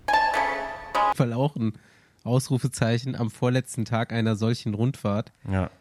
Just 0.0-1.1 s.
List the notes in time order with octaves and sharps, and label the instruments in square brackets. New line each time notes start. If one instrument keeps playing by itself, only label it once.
[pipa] G#5
A5
C#3 F#3 A3
C#3 G#3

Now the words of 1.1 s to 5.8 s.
Fall auch ein Ausrufezeichen am vorletzten Tag einer solchen Rundfahrt. Ja,